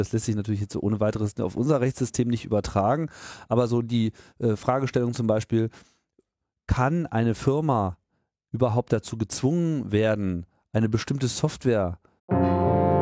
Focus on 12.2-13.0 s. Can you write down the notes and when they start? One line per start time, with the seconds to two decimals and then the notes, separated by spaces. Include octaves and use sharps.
12.31 F#2 F3
12.62 D3 G3